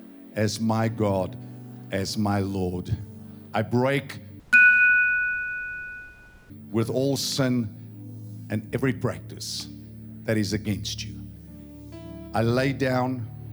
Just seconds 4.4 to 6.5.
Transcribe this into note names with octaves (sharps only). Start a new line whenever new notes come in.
F#6 D#7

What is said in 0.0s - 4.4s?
as my God, as my Lord. I break